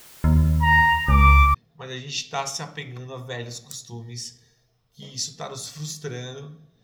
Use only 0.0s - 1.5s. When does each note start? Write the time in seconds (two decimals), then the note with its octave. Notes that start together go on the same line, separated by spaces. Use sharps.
0.24 D#2
0.62 A#5
1.08 C#2 D6